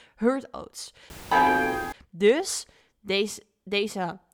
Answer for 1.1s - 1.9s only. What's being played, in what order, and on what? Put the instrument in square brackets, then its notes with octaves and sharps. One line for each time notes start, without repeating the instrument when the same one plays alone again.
[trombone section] B1 F2 [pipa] A#3 A4 B5 [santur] G#4 [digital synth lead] G5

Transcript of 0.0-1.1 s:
hurt oats.